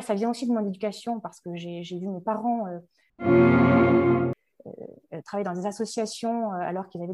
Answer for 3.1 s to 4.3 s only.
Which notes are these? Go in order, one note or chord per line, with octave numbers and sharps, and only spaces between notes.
F#2 C3 F3 A#3 C#4 F4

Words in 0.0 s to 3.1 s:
et ça vient aussi de mon éducation, parce que j'ai, vu mes parents euh,